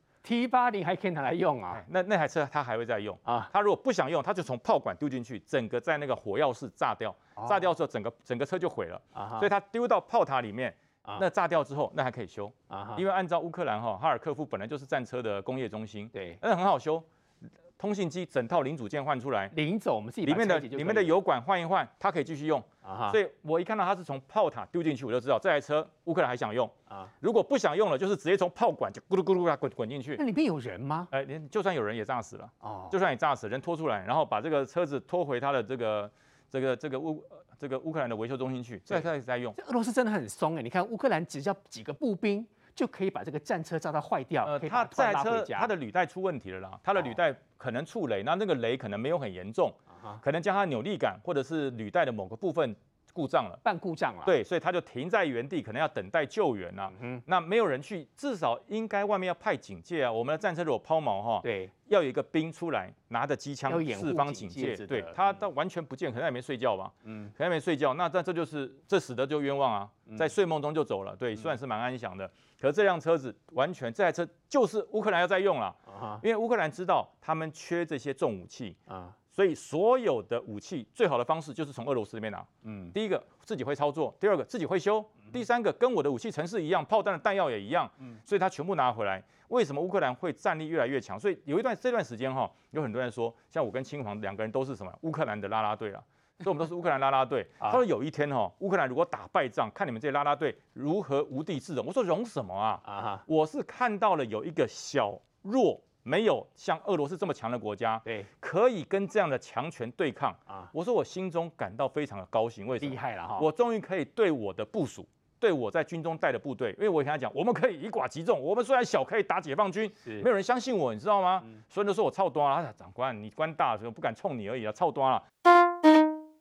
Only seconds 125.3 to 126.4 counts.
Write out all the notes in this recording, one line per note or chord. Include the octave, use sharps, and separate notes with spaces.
F4
D#4